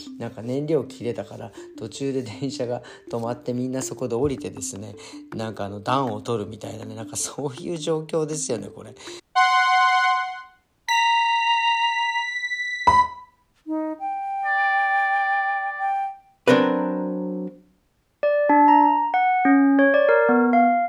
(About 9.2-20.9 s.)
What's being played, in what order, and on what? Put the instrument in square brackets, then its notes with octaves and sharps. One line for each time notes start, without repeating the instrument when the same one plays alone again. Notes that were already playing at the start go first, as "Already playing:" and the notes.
[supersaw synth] F#5 C6
[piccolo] A#5 [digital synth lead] B6
[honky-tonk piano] B5
[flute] D#4
G5
[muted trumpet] D5
[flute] G5
[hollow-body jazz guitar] F#3 C4 D4 A#4 B4
[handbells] D5
D4
A#5
F#5
C#4
C#5
D5
A#4
B3
F5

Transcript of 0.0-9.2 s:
なんか燃料切れたから途中で電車が止まってみんなそこで降りてですねなんかあの暖を取るみたいなねなんかそういう状況ですよねこれ。